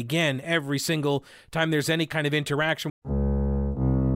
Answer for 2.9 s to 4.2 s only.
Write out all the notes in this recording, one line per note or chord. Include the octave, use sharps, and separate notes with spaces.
C#2
C2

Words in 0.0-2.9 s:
again every single time there's any kind of interaction,